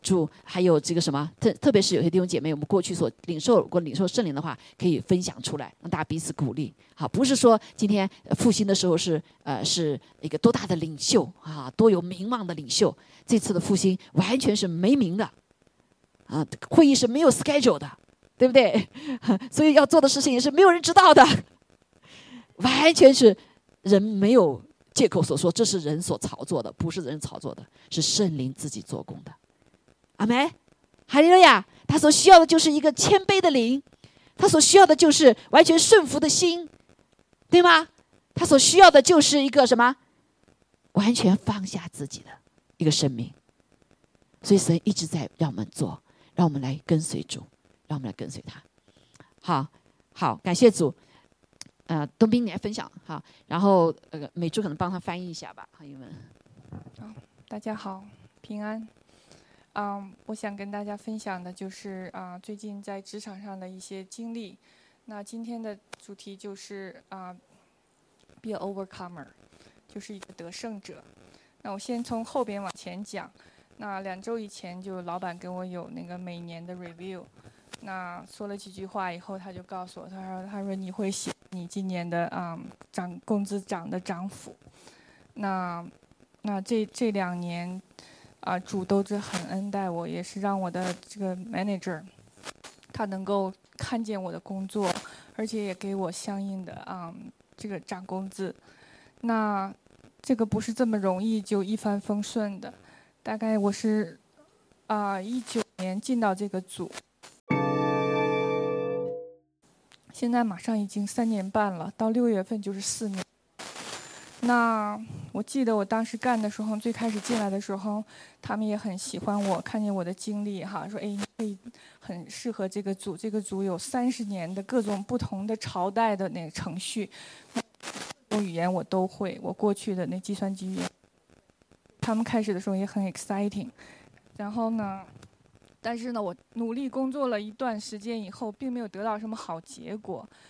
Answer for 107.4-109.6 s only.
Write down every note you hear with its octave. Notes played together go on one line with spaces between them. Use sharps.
B1 C#3 D#4 A4 B4 A5 D6 C#7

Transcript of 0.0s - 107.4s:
祝还有这个什么特特别是有些弟兄姐妹，我们过去所领受过领受圣灵的话，可以分享出来，让大家彼此鼓励。好，不是说今天复兴的时候是呃是一个多大的领袖啊，多有名望的领袖，这次的复兴完全是没名的。啊，会议是没有 schedule 的，对不对？所以要做的事情也是没有人知道的，完全是人没有借口所说，这是人所操作的，不是人操作的，是圣灵自己做工的。阿梅，哈利路亚！他所需要的就是一个谦卑的灵，他所需要的就是完全顺服的心，对吗？他所需要的就是一个什么？完全放下自己的一个生命。所以神一直在让我们做。让我们来跟随主，让我们来跟随他。好，好，感谢主。呃，东兵，你来分享哈。然后，呃，美珠可能帮他翻译一下吧，朋友们。好，大家好，平安。嗯，我想跟大家分享的就是啊，最近在职场上的一些经历。那今天的主题就是啊，be a overcomer，就是一个得胜者。那我先从后边往前讲。那两周以前，就老板跟我有那个每年的 review，那说了几句话以后，他就告诉我，他说他说你会写你今年的啊涨工资涨的涨幅，那那这这两年 啊主都是很恩待我，也是让我的这个 manager 他能够看见我的工作，而且也给我相应的啊这个涨工资，那这个不是这么容易就一帆风顺的。大概我是啊，一九年进到这个组，